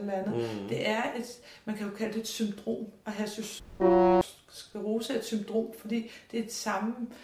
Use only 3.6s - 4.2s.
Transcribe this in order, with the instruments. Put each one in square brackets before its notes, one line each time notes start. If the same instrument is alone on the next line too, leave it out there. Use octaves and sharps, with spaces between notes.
[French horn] F#3 [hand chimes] F4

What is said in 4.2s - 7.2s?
sklerose er et syndrom, fordi det er et samme,